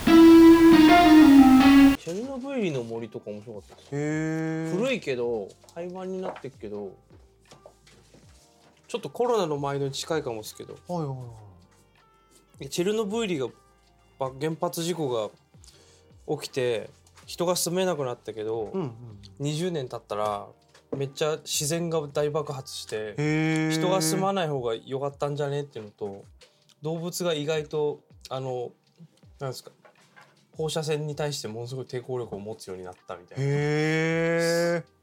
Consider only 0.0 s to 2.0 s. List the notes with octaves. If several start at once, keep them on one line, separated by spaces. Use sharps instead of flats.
E4
D#4
F4
D#4
C#4
C4
C#4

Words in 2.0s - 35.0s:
チェルノブイリの森とか面白かったです。古いけど廃盤になってるけどちょっとコロナの前に近いかもですけど。はいはいはい。チェルノブイリがば原発事故が起きて人が住めなくなったけど、うんうん。20年経ったら めっちゃ自然が大爆発して。人が住まない方が良かったんじゃねっていうのと動物が意外とあのなんですか放射線に対してものすごい抵抗力を持つようになったみたいな。